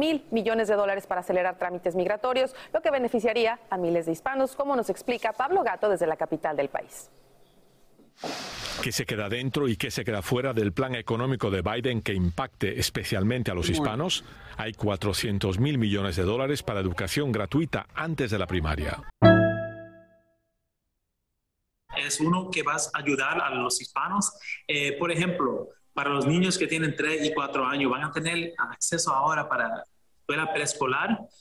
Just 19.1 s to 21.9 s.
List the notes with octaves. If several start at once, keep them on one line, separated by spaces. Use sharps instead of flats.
A#1 A2 F#3 E4 E5 G#6